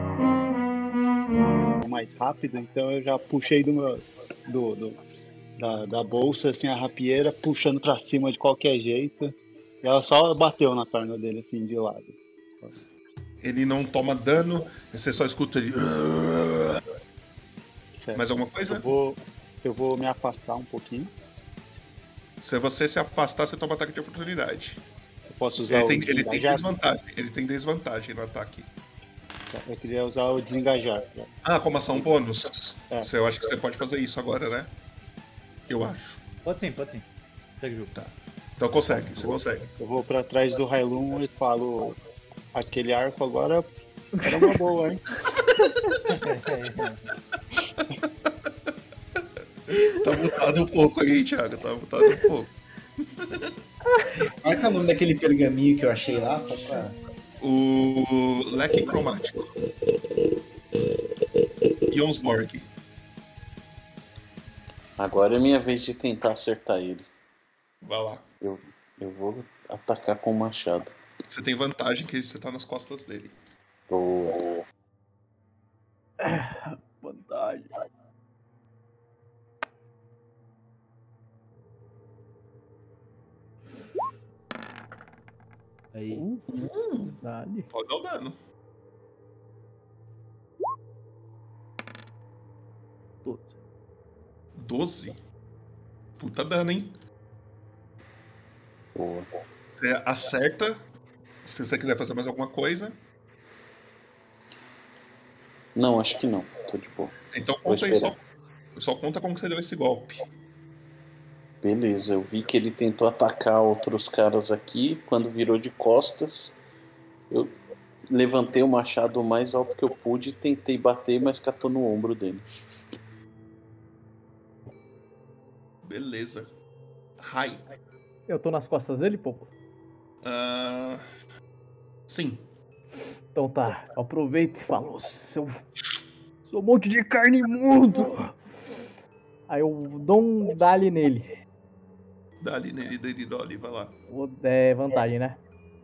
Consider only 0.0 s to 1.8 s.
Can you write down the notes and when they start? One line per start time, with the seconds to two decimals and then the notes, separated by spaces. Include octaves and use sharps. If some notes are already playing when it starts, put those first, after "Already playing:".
Already playing: F#2 D#3
0.17 C4
0.54 B3
0.92 B3
1.30 D2 D3 F3 A#3